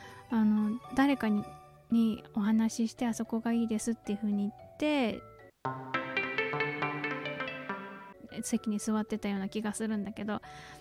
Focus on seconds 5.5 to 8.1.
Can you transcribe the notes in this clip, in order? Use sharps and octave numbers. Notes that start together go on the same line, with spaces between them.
C3
C4 E4
G4
C4
A4
D3
A4
D3 G4
A4
C4
D5
C4
E5
G3